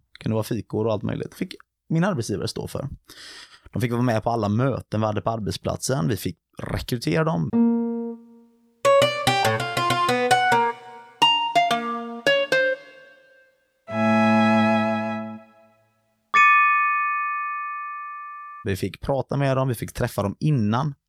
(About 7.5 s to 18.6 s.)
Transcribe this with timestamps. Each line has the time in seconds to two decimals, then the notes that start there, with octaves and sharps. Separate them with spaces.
7.53 A#3
8.85 C#5
9.02 D5
9.27 G4
9.45 A2
9.60 F4
9.77 F4
9.90 F4
10.09 B3
10.31 F#5
10.52 A#3
11.22 A#5
11.55 F5
11.71 A#3
12.27 C#5
12.52 C5
13.90 A2 E5 G#5
16.34 D6 A6 C#7 D#7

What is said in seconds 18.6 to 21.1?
vi fick prata med dem, vi fick träffa dem innan.